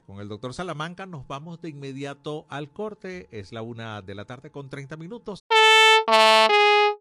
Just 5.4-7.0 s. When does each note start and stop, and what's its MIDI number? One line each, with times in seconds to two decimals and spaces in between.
5.51 5.97 69
6.08 6.48 57
6.49 6.88 68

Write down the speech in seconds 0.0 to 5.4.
Con el doctor Salamanca nos vamos de inmediato al corte. Es la una de la tarde con 30 minutos.